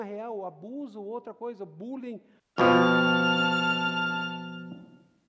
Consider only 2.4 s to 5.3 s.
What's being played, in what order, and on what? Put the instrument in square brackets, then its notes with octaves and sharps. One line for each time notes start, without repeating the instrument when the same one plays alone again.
[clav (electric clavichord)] F2 B2 F3 [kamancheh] A5 F6